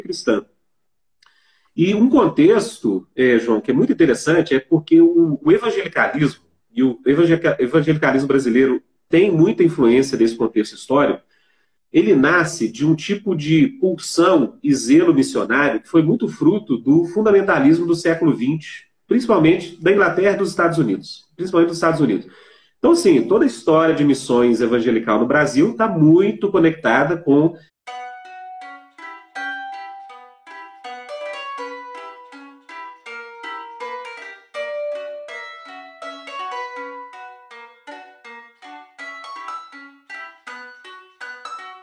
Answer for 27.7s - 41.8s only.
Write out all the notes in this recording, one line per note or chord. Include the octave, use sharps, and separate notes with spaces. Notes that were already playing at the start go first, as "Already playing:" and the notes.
B3 F#5
F#4
C#4
E4 G4
C#4 G5
E4 G4
B3
E4 G4
B3 F#5
D5
E4 G4
C#5
C#4 B4
E4 G4
C#4
E4 G4
A#3 A#4
E4 G4
A#3 B4
A#4
E4
G4
A#3 D5
C#4 F#4
A#3 E5
C#4 F#4
C#4 E5
C#5
F#4
B4
C#4
F#4
A#3
D4
F#4
A#3
D4 F#4
C#4 E5
C#6
E4 G4
E6
C#4
E4 G4
B3 F#6
F#4
B3 F#6
E6
F#4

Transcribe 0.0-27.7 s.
cristã. E um contexto, é, João, que é muito interessante, é porque o, o evangelicalismo e o evangelicalismo brasileiro tem muita influência desse contexto histórico, ele nasce de um tipo de pulsão e zelo missionário que foi muito fruto do fundamentalismo do século XX, principalmente da Inglaterra e dos Estados Unidos, principalmente dos Estados Unidos. Então, sim, toda a história de missões evangelical no Brasil está muito conectada com